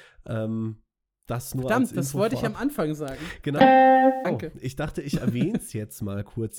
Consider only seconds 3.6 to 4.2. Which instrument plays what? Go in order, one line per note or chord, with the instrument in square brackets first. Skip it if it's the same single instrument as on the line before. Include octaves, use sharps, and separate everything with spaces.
[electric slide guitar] C4